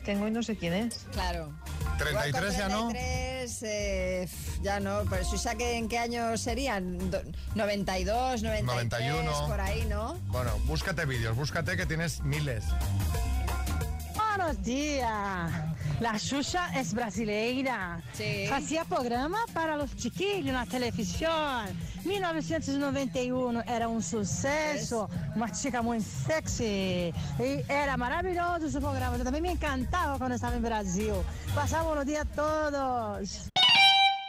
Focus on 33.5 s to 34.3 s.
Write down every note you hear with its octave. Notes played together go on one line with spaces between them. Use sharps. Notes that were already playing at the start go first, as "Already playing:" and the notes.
F#5
B5
A#5
G5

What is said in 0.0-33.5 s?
tengo y no sé quién es. Claro. 33 ya no. 33, eh, ya no. Pero Susa, ¿qué- ¿en qué año serían? Do- 92, 93, 91. por ahí, ¿no? Bueno, búscate vídeos, búscate que tienes miles. Buenos días. La Xuxa es brasileira. Hacía programa para los chiquillos na televisión. 1991 era un suceso. Una chica muy sexy. Y era maravilloso su programa. Yo también me encantaba cuando estaba en Brasil. Pasábamos los días todos.